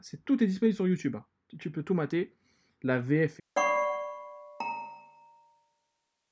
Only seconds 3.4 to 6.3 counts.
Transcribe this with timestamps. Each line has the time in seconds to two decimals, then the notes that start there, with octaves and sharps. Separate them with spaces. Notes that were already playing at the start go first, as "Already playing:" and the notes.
3.56 D5 F#5 B5 C#6 D6
4.60 A#5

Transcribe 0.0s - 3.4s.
C'est Tout est disponible sur YouTube. hein. Tu, tu peux tout mater. La VF